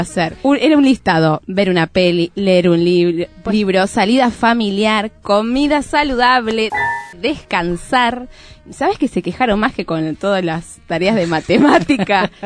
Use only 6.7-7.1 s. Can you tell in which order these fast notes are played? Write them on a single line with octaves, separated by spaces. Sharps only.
G#5 B6 A6 A#5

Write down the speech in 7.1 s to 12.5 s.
descansar. ¿Sabes que se quejaron más que con todas las tareas de matemática?